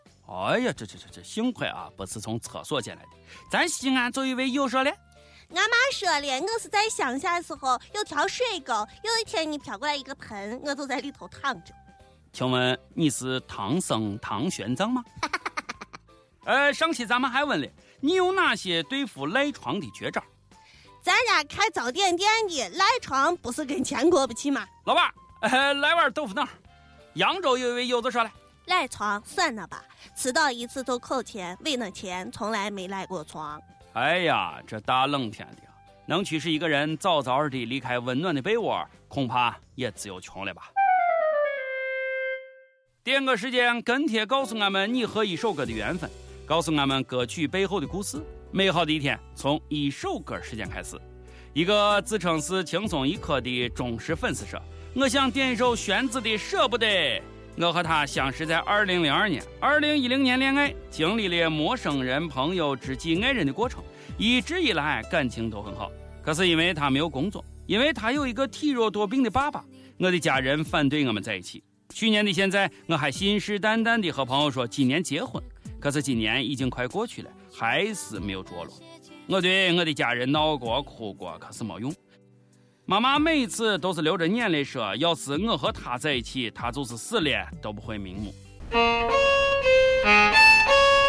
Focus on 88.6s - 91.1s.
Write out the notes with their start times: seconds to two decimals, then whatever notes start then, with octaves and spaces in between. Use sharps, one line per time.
88.73 A#3
89.10 C#5
89.63 C5
90.05 G#3
90.34 A5
90.68 C#5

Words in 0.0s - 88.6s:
哎呀，这这这这，幸亏啊，不是从厕所进来的。咱西安就一位友说了，俺妈说了，我是在乡下的时候有条水沟，有一天你飘过来一个盆，我就在里头躺着。请问你是唐僧唐玄奘吗？呃，上期咱们还问了，你有哪些对付赖床的绝招？咱家开早点店的赖床不是跟钱过不去吗？老板，呃， 来碗豆腐脑。扬州有一位友子说了，赖床算了吧，迟到一次都扣钱，为了钱从来没赖过床。哎呀，这大冷天的，能驱使一个人早早的离开温暖的被窝，恐怕也只有穷了吧。点歌时间，跟帖告诉俺们你和一首歌的缘分，告诉俺们歌曲背后的故事。美好的一天从一首歌时间开始。一个自称是轻松一刻的忠实粉丝说：“我想点一首玄子的《舍不得》。我和他相识在二零零二年，二零一零年恋爱，经历了陌生人、朋友、知己、爱人的过程，一直以来感情都很好。可是因为他没有工作，因为他有一个体弱多病的爸爸，我的家人反对我们在一起。去年的现在，我还信誓旦旦地和朋友说今年结婚，可是今年已经快过去了，还是没有着落。我对我的家人闹过、哭过，可是没用。妈妈每次都是流着眼泪说：“要是我和他在一起，他就是死了都不会瞑目。”